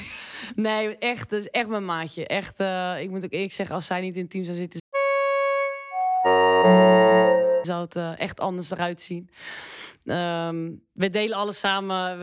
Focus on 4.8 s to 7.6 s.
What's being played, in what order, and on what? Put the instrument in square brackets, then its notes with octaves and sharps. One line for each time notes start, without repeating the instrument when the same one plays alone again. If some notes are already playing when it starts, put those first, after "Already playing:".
[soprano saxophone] C#5
[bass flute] F#5
[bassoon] F#2 [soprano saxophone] A#5
[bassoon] A2 [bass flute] F#3
[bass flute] C5